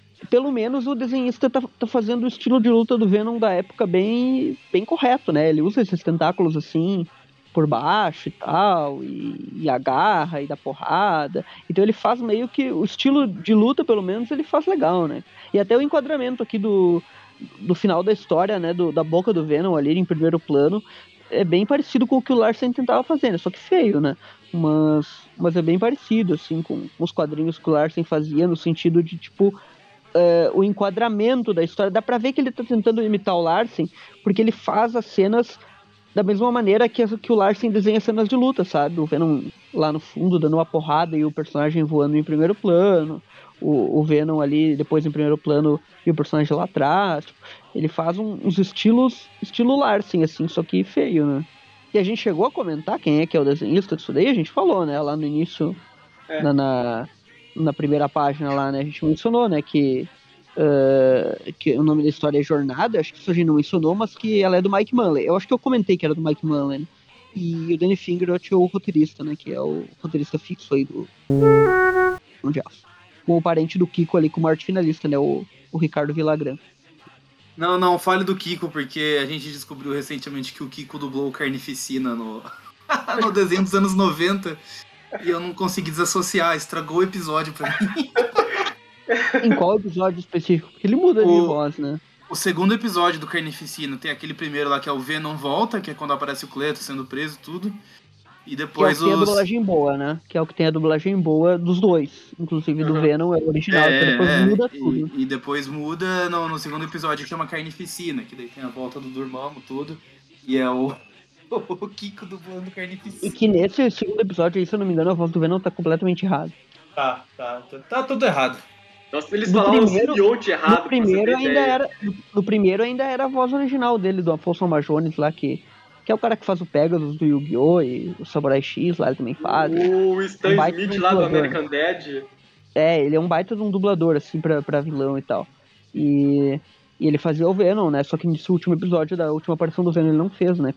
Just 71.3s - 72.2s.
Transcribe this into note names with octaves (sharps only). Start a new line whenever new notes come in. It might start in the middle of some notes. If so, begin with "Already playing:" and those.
Already playing: C#3
A4
F#4
F#4